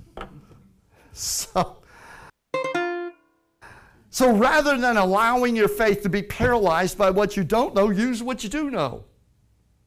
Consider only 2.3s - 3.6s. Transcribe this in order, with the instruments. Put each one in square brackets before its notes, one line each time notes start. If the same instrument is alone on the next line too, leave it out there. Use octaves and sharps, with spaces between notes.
[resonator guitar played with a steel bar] C5
C5
F4